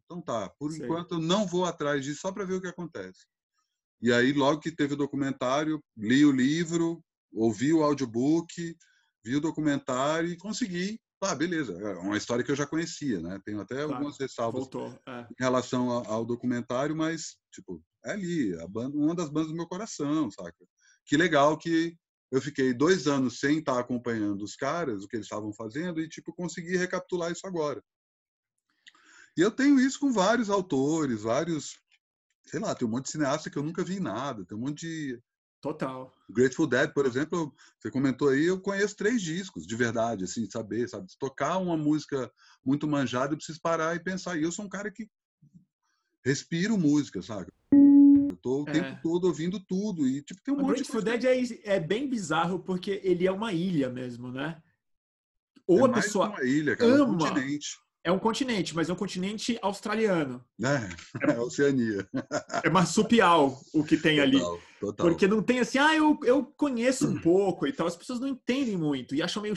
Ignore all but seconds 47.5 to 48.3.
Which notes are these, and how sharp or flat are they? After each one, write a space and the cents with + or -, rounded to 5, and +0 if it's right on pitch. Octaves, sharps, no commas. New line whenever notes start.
C#4 +30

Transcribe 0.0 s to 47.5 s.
Então tá, por enquanto eu não vou atrás disso, só para ver o que acontece. E aí, logo que teve o documentário, li o livro, ouvi o audiobook, vi o documentário e consegui. Ah, beleza. É uma história que eu já conhecia, né? Tenho até claro, algumas ressalvas é. em relação ao, ao, documentário, mas, tipo, é ali, a banda, uma das bandas do meu coração, saca? Que legal que eu fiquei dois anos sem estar acompanhando os caras, o que eles estavam fazendo, e, tipo, consegui recapitular isso agora. E eu tenho isso com vários autores, vários sei lá, tem um monte de cineasta que eu nunca vi nada, tem um monte de. Total. Grateful Dead, por exemplo, você comentou aí, eu conheço três discos, de verdade, assim, saber, sabe? Se tocar uma música muito manjada, eu preciso parar e pensar. E eu sou um cara que respiro música, sabe?